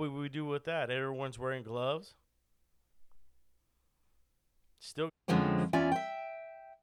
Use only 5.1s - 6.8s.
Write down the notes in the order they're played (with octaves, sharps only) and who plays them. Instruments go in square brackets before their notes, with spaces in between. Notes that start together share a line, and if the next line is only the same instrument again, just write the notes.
[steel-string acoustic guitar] F2 D3 F3 G#3 C4 C#4
E2 C#4 F4 D5 E5 G#5
E5 G5